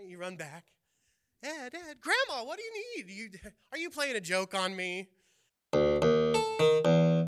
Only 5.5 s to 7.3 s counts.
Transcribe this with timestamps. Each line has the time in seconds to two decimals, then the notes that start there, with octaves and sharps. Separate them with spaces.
5.73 D2
6.02 D#2
6.34 A4
6.59 D#3
6.85 E2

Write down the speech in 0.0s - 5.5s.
You run back. Yeah, Dad, Grandma, what do you need? You, are you playing a joke on me?